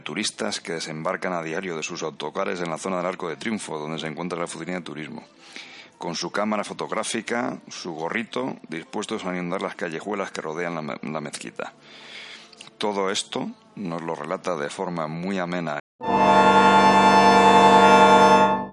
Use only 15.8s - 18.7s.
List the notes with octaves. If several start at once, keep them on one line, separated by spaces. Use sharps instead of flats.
G1 B2 D#3 A#3 F4 A5